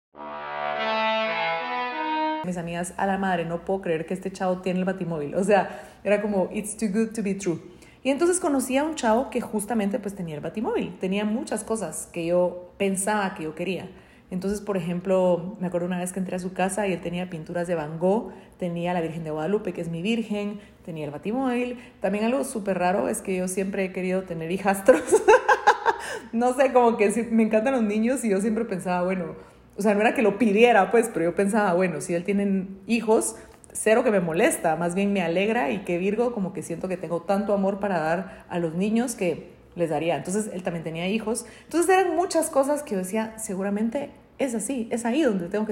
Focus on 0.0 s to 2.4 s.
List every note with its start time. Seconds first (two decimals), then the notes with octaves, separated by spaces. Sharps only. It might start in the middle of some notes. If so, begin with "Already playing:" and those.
0.15 D2
0.75 A3
1.25 E3
1.59 B3
1.92 D#4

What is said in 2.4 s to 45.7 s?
a mis amigas, a la madre, no puedo creer que este chavo tiene el batimóvil. O sea, era como, it's too good to be true. Y entonces conocí a un chavo que justamente pues tenía el batimóvil, tenía muchas cosas que yo pensaba que yo quería. Entonces, por ejemplo, me acuerdo una vez que entré a su casa y él tenía pinturas de Van Gogh, tenía la Virgen de Guadalupe, que es mi virgen, tenía el batimóvil. También algo súper raro es que yo siempre he querido tener hijastros. no sé, como que me encantan los niños y yo siempre pensaba, bueno, o sea, no era que lo pidiera, pues, pero yo pensaba, bueno, si él tiene hijos, cero que me molesta, más bien me alegra y que Virgo como que siento que tengo tanto amor para dar a los niños que les daría. Entonces él también tenía hijos. Entonces eran muchas cosas que yo decía, seguramente es así, es ahí donde tengo que